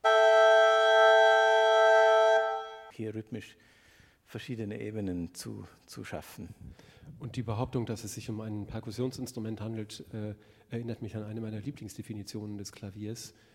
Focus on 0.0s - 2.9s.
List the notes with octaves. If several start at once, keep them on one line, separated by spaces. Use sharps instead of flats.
A4 E5 G5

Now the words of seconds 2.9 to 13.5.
hier rhythmisch verschiedene Ebenen zu, zu schaffen. Und die Behauptung, dass es sich um ein Perkussionsinstrument handelt, äh, erinnert mich an eine meiner Lieblingsdefinitionen des Klaviers